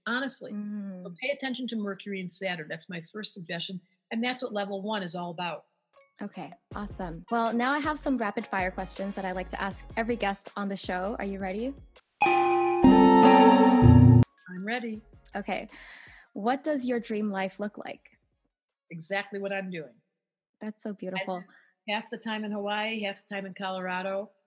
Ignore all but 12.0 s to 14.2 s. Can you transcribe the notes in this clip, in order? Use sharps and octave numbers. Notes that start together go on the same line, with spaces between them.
F4 G5 G#5
G3 C4 A4 A#5
B3 C#5 G5
F2 A#2 D3